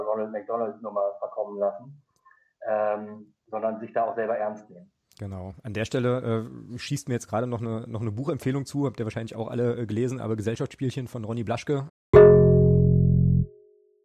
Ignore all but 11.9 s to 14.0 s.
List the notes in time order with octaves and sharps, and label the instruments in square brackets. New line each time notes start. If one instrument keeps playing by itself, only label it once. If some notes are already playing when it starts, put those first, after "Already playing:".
[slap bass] F1 [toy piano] F#4 G#4 D#5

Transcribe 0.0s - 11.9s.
Ronald McDonald Nummer verkommen lassen, ähm, sondern sich da auch selber ernst nehmen. Genau. An der Stelle äh, schießt mir jetzt gerade noch eine, noch eine Buchempfehlung zu, habt ihr wahrscheinlich auch alle äh, gelesen, aber Gesellschaftsspielchen von Ronny Blaschke